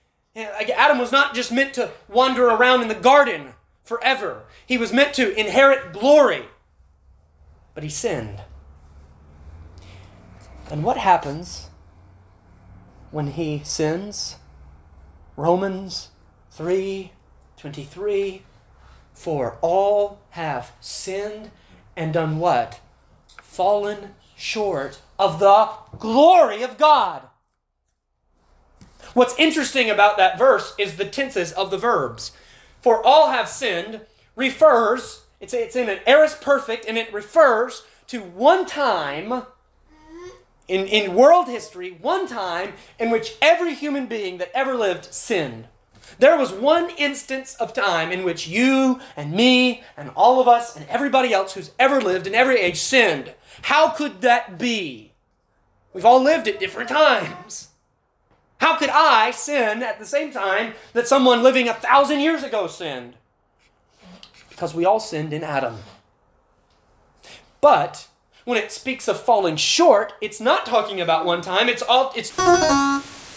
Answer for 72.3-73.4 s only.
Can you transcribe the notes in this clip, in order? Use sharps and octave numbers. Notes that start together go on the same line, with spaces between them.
F#4
F4
F#4
D#4
C#4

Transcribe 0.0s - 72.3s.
Adam was not just meant to wander around in the garden forever, he was meant to inherit glory. But he sinned. And what happens when he sins? Romans 3 23. For all have sinned and done what? Fallen short of the glory of God. What's interesting about that verse is the tenses of the verbs. For all have sinned refers, it's, it's in an aorist perfect, and it refers to one time in, in world history, one time in which every human being that ever lived sinned. There was one instance of time in which you and me and all of us and everybody else who's ever lived in every age sinned. How could that be? We've all lived at different times. How could I sin at the same time that someone living a thousand years ago sinned? Because we all sinned in Adam. But when it speaks of falling short, it's not talking about one time, it's, all, it's